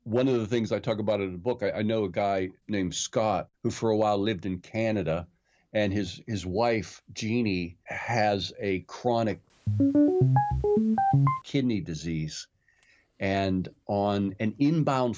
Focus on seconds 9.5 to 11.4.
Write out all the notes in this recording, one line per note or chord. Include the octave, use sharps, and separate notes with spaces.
G#2
C#4
D4
F#4
C3
G#5
C2
G#4
A3
G5
C#3
C6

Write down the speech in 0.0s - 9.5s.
one of the things I talk about in the book. I, I know a guy named Scott who for a while lived in Canada and his his wife Jeannie has a chronic